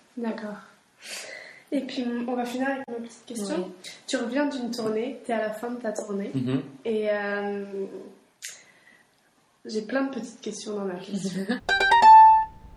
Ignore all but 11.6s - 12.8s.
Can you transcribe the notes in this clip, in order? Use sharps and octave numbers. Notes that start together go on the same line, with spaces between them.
G5
G5
A#5
A5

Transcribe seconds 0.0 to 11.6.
D'accord. Et puis, on va finir avec une petite question. Tu reviens d'une tournée, tu es à la fin de ta tournée, Mhm. et euh, j'ai plein de petites questions dans ma question.